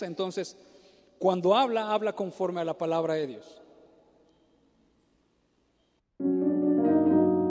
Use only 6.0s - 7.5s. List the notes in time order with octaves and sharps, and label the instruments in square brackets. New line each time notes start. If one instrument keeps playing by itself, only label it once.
[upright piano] F#3 C#4
D4
F#3
D4
A#3
D#4
F#3 D#4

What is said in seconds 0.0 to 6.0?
Entonces, cuando habla, habla conforme a la palabra de Dios.